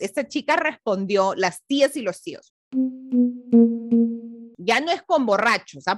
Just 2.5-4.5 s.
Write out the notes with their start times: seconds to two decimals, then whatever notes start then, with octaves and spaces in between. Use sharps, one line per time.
2.74 C4
3.13 B3
3.52 A#3
3.92 A#3